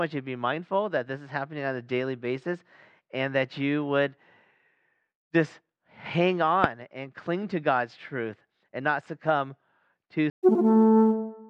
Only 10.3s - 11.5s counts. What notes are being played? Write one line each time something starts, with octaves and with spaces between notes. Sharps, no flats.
F#4
A3
F4
A3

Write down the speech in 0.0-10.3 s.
want you to be mindful that this is happening on a daily basis and that you would just hang on and cling to God's truth and not succumb to